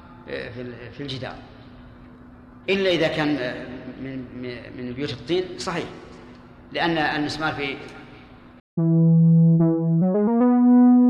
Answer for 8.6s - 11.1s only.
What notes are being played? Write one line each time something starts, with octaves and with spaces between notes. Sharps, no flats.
E3
E3
F#3
G#3
A#3
B3